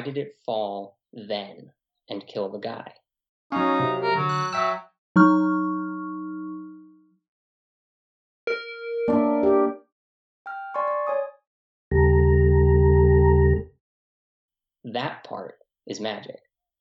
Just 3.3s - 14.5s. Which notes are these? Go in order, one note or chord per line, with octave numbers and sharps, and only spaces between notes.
F#3 C#4 D#4 F5
C3
A#4
D3 F#3
F#6
F#3 E5 G5 E6
F#3 D#4 C#6 F6
A#4
A#3 D4 D5 E5
G4
G5 F6
D5 G#5 C6 C#6
D5
C#5 G#5 D#6
D#2 C#3 G3 G4 A4 A#5